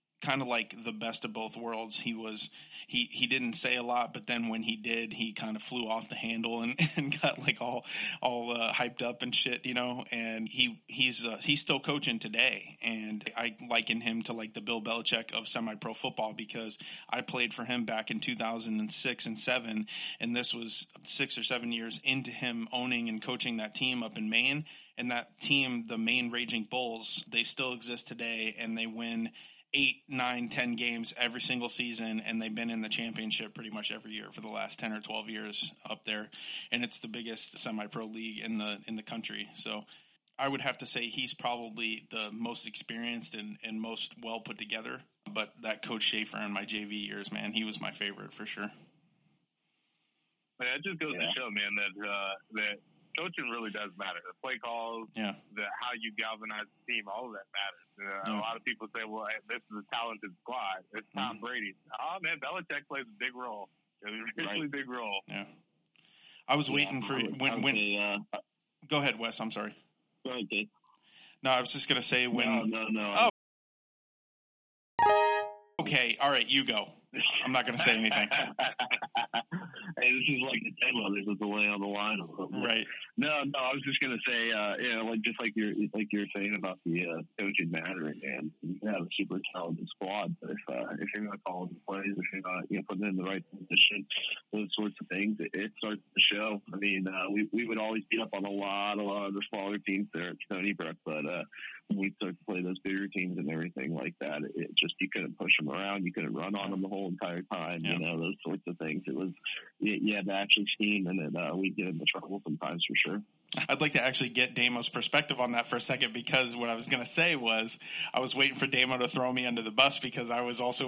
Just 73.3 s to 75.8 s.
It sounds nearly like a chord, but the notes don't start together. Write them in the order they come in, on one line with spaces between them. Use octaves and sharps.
A#5 G#5 G#4 D#5